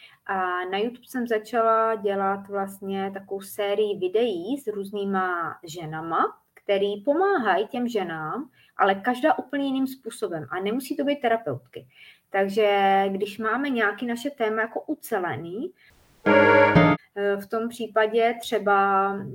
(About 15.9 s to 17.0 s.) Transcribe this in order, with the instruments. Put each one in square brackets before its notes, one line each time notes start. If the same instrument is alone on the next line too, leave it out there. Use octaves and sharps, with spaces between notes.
[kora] G#2 [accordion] D4 A#4 C#5
[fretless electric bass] E3 D4 [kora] D#4 A4 F5